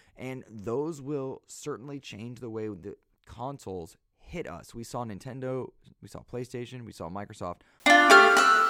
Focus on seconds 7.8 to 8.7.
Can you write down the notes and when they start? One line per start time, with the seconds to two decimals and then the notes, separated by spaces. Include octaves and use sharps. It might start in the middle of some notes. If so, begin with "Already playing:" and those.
7.86 D4 F4
8.10 A3 G4 F6
8.37 E6 F#6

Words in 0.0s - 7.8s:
And those will certainly change the way the consoles hit us. We saw Nintendo, we saw PlayStation, we saw Microsoft